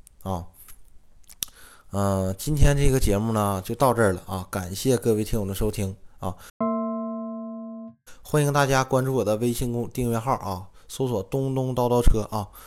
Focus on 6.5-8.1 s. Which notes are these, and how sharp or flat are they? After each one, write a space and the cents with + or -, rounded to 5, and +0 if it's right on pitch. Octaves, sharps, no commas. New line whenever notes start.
A#3 -35 E5 +0 C6 +0